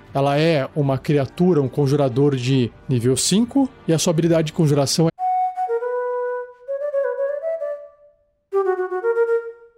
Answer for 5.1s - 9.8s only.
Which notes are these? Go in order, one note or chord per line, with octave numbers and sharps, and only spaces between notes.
F#5
F#5
A#4
B4
C#5
D5
C#5
B4
C#5
D5
E5
D5
G4
F#4
F#4
F#4
A#4
A#4
A#4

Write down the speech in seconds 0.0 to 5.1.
Ela é uma criatura, um conjurador de nível 5 e a sua habilidade de conjuração